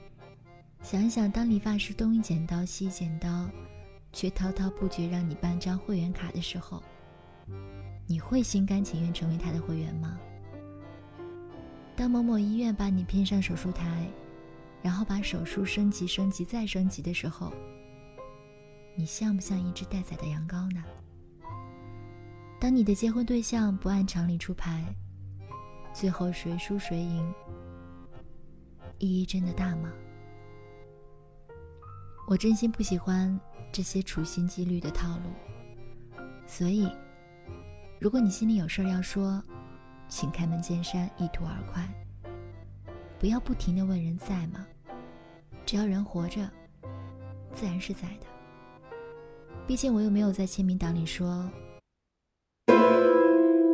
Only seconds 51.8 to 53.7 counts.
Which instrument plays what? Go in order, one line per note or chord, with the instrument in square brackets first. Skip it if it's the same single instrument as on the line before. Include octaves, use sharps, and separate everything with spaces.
[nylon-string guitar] E4 F4 B4 C5 E5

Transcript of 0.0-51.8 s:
想一想，当理发师东一剪刀西一剪刀，却滔滔不绝让你办张会员卡的时候，你会心甘情愿成为他的会员吗？当某某医院把你骗上手术台，然后把手术升级、升级再升级的时候，你像不像一只待宰的羊羔呢？当你的结婚对象不按常理出牌，最后谁输谁赢，意义真的大吗？我真心不喜欢这些处心积虑的套路，所以，如果你心里有事儿要说，请开门见山，一吐而快。不要不停的问人在吗？只要人活着，自然是在的。毕竟我又没有在签名档里说